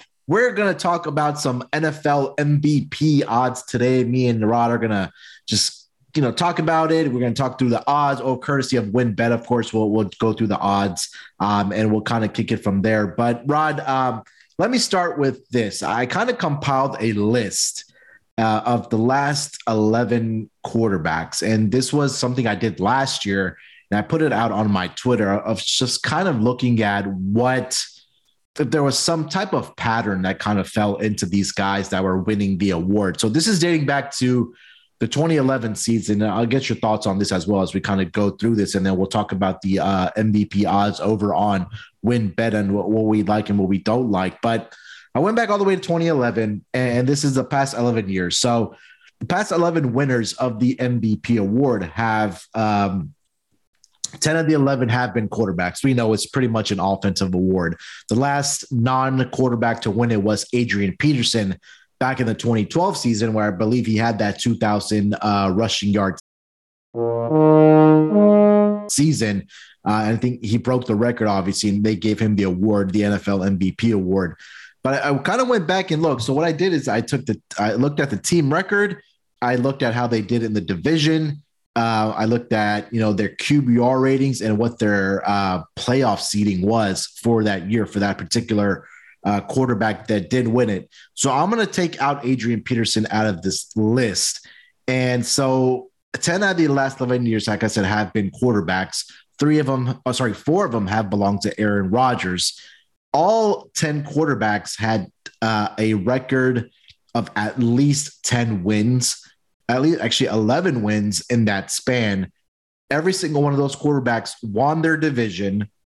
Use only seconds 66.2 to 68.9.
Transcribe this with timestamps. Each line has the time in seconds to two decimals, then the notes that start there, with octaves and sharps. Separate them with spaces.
66.95 A#2
67.28 D#3
68.11 G#3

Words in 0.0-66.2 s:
we're going to talk about some NFL MVP odds today. Me and Rod are going to just you know talk about it. We're going to talk through the odds. Oh, courtesy of WynnBET, of course. We'll we'll go through the odds um, and we'll kind of kick it from there. But Rod, um, let me start with this. I kind of compiled a list uh, of the last eleven quarterbacks, and this was something I did last year, and I put it out on my Twitter of just kind of looking at what there was some type of pattern that kind of fell into these guys that were winning the award. So this is dating back to the 2011 season. I'll get your thoughts on this as well as we kind of go through this, and then we'll talk about the uh, MVP odds over on WynnBET and what, what we like and what we don't like. But I went back all the way to 2011, and this is the past 11 years. So the past 11 winners of the MVP award have um, 10 of the 11 have been quarterbacks. We know it's pretty much an offensive award. The last non quarterback to win it was Adrian Peterson back in the 2012 season, where I believe he had that 2,000 uh, rushing yard